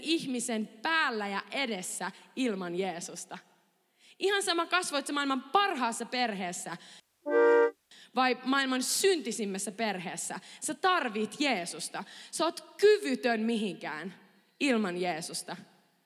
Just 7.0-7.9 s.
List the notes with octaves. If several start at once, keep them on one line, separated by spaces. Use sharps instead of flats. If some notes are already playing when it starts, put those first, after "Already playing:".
D4 F4 G4 A#4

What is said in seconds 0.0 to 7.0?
ihmisen päällä ja edessä ilman Jeesusta. Ihan sama kasvoit se maailman parhaassa perheessä